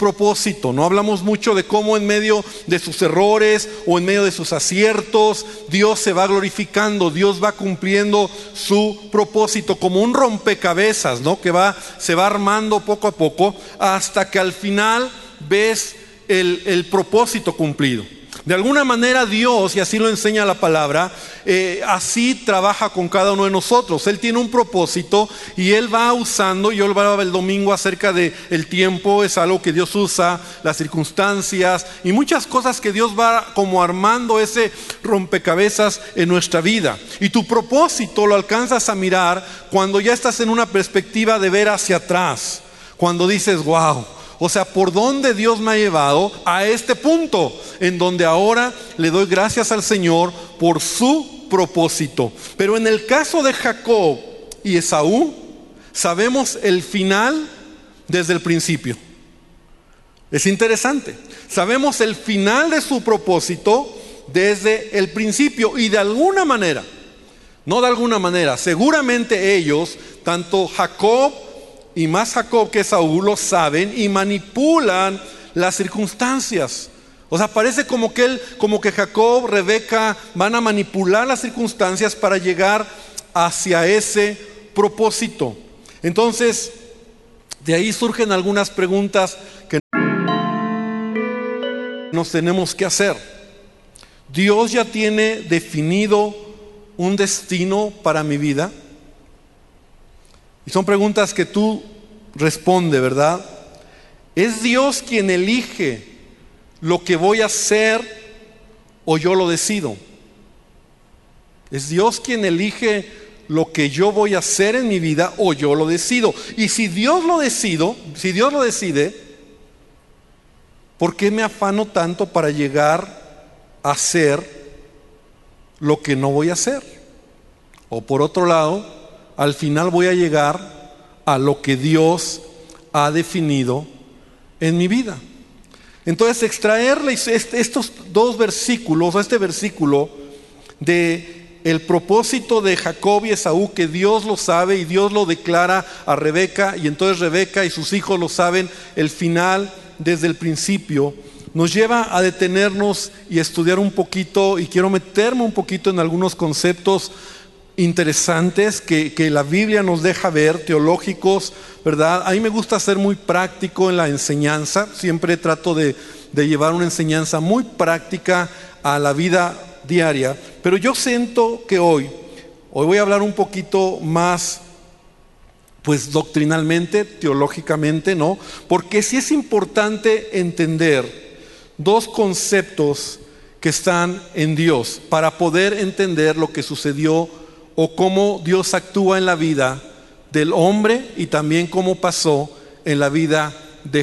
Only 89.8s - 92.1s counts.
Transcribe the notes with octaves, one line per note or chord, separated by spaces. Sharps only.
D3 F3 G#3 B3 D#4 G4
A3 F5 C6
B3 A4
C#5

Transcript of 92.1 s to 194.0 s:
nos tenemos que hacer. Dios ya tiene definido un destino para mi vida. Y son preguntas que tú responde, ¿verdad? ¿Es Dios quien elige lo que voy a hacer o yo lo decido? ¿Es Dios quien elige lo que yo voy a hacer en mi vida o yo lo decido? Y si Dios lo decido, si Dios lo decide, ¿por qué me afano tanto para llegar a hacer lo que no voy a hacer? O por otro lado, al final voy a llegar a lo que Dios ha definido en mi vida. Entonces, extraerle estos dos versículos, este versículo de el propósito de Jacob y Esaú, que Dios lo sabe y Dios lo declara a Rebeca, y entonces Rebeca y sus hijos lo saben, el final desde el principio, nos lleva a detenernos y estudiar un poquito, y quiero meterme un poquito en algunos conceptos interesantes que, la Biblia nos deja ver, teológicos, ¿verdad? A mí me gusta ser muy práctico en la enseñanza, siempre trato de, de llevar una enseñanza muy práctica a la vida diaria, pero yo siento que hoy, hoy voy a hablar un poquito más, pues doctrinalmente, teológicamente, ¿no? Porque sí es importante entender dos conceptos que están en Dios para poder entender lo que sucedió o cómo Dios actúa en la vida del hombre y también cómo pasó en la vida de